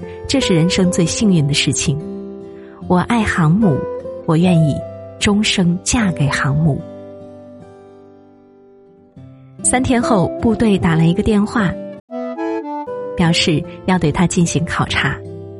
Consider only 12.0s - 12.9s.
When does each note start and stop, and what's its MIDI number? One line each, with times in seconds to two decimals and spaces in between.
12.11 12.32 59
12.11 12.32 76
12.37 12.58 64
12.37 12.58 69
12.37 12.58 80
12.62 12.82 62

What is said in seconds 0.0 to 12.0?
这是人生最幸运的事情。我爱航母，我愿意终生嫁给航母。”三天后，部队打来一个电话，